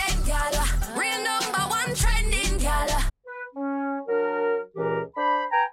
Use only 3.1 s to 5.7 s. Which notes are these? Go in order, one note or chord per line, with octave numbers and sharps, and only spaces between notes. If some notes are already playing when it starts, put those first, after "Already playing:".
B4
C#4
F#3 D4 A#4
C#2 A#2 E3 G4 A#4
D4 C5 B5
B4 G5 G#5 A#5